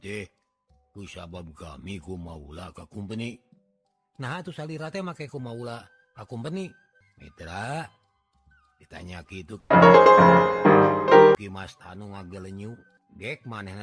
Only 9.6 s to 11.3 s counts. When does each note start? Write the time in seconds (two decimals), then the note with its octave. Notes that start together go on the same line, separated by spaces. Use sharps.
9.70 F1 F2 C#3 D#4
9.82 A#4 C#5
9.94 G#4 C5
10.06 G#4 C5
10.18 F1 F2 C#3
10.65 G#1 G2 D#3 G3
11.08 C5
11.11 D#3 G3 G4 A#4